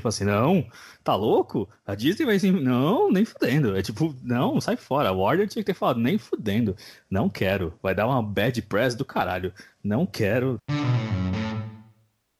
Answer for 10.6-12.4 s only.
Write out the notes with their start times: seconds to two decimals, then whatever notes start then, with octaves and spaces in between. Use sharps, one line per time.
10.69 D3
10.83 B2
10.96 A2
11.10 F#2
11.33 A2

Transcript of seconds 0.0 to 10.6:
Fala assim, não, tá louco? A Disney vai assim, não, nem fudendo. É tipo, não, sai fora. A Warner tinha que ter falado, nem fudendo. Não quero. Vai dar uma bad press do caralho. Não quero.